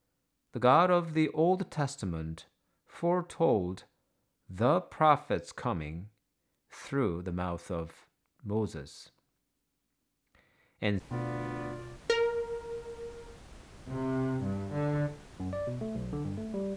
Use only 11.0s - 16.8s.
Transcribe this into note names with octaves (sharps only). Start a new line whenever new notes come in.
D2 B2 B3 F4 D5
A#4
C3
G2
D3
F#2
D5
B2
A3
B1
D3
G2
A3
G3